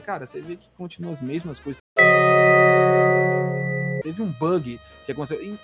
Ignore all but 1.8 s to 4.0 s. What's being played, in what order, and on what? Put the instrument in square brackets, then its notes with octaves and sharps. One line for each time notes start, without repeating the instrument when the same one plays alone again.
[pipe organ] C#3 F3 [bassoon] F#3 [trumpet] D#5 [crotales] B6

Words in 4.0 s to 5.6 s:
Teve um bug que aconteceu.